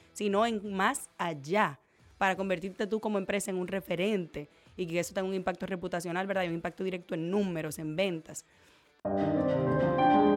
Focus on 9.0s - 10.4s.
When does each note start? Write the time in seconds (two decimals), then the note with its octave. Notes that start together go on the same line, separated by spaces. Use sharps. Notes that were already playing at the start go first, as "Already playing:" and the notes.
9.05 G2 D#5
9.21 D#3
9.36 C4 D5
9.51 C3
9.67 D2 C5
9.82 F3
9.98 D4 G5
10.14 G#3